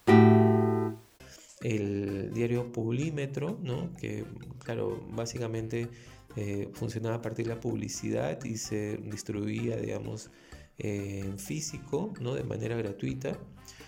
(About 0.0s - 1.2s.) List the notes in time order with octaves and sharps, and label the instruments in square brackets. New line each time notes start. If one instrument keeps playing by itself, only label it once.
[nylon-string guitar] A2 F#4 G4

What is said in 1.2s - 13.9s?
El diario Publímetro, ¿no? Que, claro, básicamente eh, funcionaba a partir de la publicidad y se distribuía, digamos, en físico, ¿no? De manera gratuita.